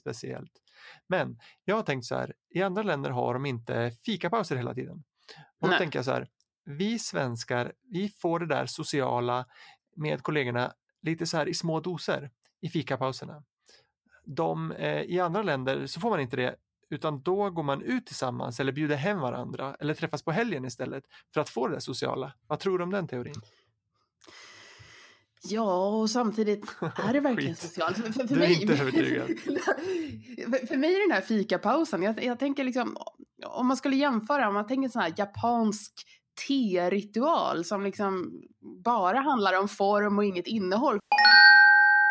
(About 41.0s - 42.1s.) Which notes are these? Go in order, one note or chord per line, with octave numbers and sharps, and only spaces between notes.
G#5
A#6
F#6
G6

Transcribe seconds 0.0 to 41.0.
speciellt. Men jag har tänkt så här, i andra länder har de inte fikapauser hela tiden. Och då Nej. tänker jag så här, vi svenskar, vi får det där sociala med kollegorna lite så här i små doser i fikapauserna. de, eh, I andra länder så får man inte det utan då går man ut tillsammans eller bjuder hem varandra eller träffas på helgen istället för att få det sociala. Vad tror du om den teorin? Ja, och samtidigt är det verkligen socialt. För, för, för du är mig, inte övertygad. för, för mig är den här fikapausen, jag, jag tänker liksom, om man skulle jämföra, om man tänker sån här japansk te-ritual som liksom bara handlar om form och inget innehåll.